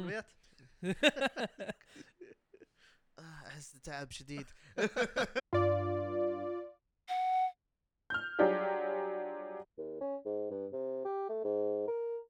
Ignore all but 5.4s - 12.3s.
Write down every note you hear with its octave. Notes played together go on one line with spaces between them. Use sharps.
G2 F4 D5
F#5
F6 G6
F#3 G3 D4 F4 G4 G#4
D#2
C#4
G#2
G2
C3
G4
A3
G#2
A#4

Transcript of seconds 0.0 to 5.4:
سلبيات؟ أحس تعب شديد.